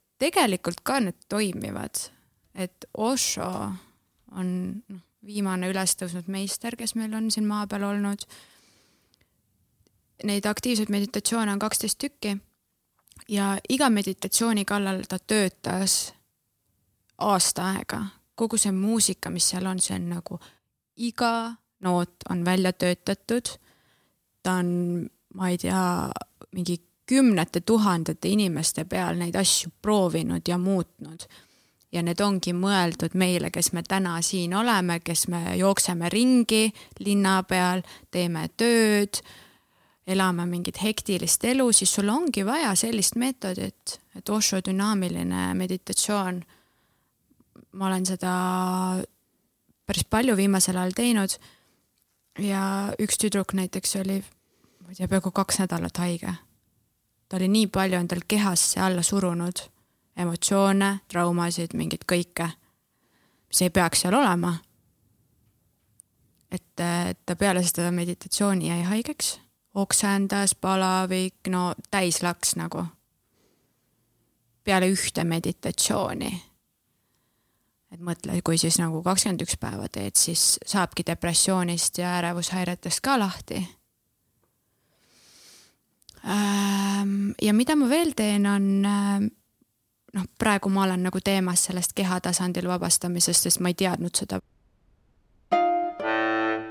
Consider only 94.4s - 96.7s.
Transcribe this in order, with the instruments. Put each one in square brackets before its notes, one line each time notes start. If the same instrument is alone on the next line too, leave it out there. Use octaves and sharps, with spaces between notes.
[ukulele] D#4 F4 F5
[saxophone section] A2 [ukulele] D5